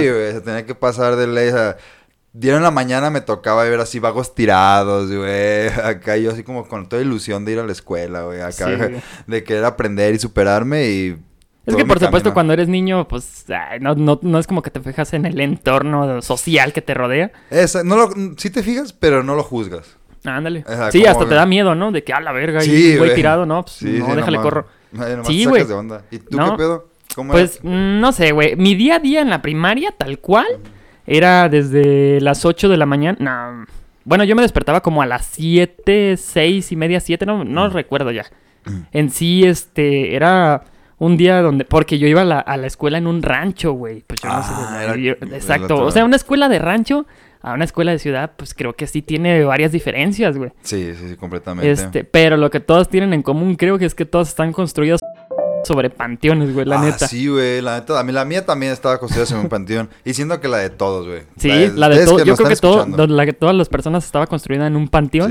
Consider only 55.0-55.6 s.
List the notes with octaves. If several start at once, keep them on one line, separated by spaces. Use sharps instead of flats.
E5
C5
D5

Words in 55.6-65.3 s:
sobre panteones, güey, la ah, neta. sí, güey, la neta. A mí, la mía también estaba construida en un panteón. Y siento que la de todos, güey. Sí, la de ustedes todo. que Yo creo que todo, la que todas las personas estaba construida en un panteón.